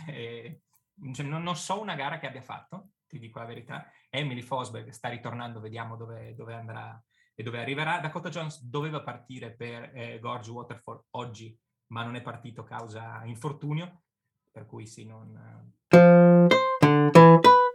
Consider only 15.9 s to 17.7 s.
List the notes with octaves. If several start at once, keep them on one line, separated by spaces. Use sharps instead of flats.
F3
C5
D3
E3
B4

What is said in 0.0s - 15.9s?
Eh, cioè, non, non, so una gara che abbia fatto, ti dico la verità. Emily Fosberg sta ritornando, vediamo dove, dove andrà e dove arriverà. Dakota Jones doveva partire per eh, Gorge Waterfall oggi ma non è partito causa infortunio, per cui sì, non,